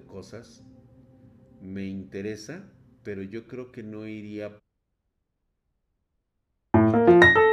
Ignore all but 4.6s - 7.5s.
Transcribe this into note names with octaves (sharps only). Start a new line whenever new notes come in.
A2
A#3
F3
A#6
A4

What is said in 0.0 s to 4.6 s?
cosas me interesa, pero yo creo que no iría